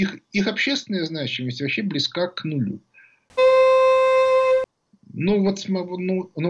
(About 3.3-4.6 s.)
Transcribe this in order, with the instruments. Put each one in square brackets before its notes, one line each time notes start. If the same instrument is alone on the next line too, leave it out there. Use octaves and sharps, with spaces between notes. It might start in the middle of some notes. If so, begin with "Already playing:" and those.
[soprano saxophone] C5